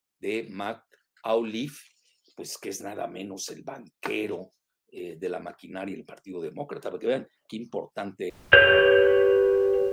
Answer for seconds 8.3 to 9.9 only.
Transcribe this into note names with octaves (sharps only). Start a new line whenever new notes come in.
G4 B4 C#5 G6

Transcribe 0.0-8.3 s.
de Mac Auliffe, pues que es nada menos el banquero eh, de la maquinaria del Partido Demócrata, para que vean qué importante